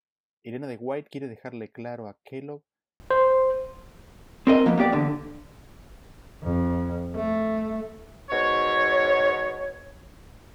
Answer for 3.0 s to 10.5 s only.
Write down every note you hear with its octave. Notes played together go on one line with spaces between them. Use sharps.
C5
C4 A#4 D#5
F3 A#3 B3
A#3 B3 G4 D5
E2 D3
F2
A3
G#2 B2 C#5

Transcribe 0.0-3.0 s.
Elena de White quiere dejarle claro a Kellogg